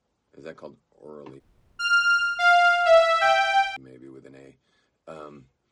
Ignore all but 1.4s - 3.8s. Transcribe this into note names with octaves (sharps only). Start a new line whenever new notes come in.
F6
F5
E5
G5